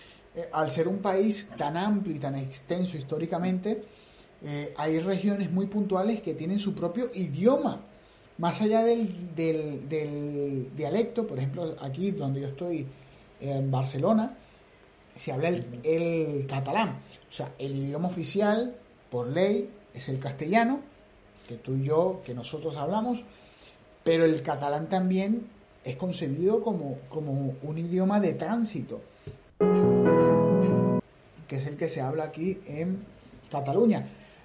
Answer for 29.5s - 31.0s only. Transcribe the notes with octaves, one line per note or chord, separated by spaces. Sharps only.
F#3 G#4
B2
E3 B4
G#3
F#3
B2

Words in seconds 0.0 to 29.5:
eh, al ser un país tan amplio y tan extenso históricamente, eh, hay regiones muy puntuales que tienen su propio idioma. Más allá del, del, dialecto, por ejemplo, aquí donde yo estoy en Barcelona, se habla el, el, catalán. O sea, el idioma oficial, por ley, es el castellano, que tú y yo, que nosotros hablamos, pero el catalán también es concebido como, como un idioma de tránsito